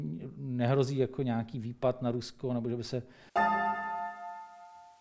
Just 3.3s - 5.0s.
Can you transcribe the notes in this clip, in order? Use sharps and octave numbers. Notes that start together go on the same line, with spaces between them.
F5 A5 D#6 A6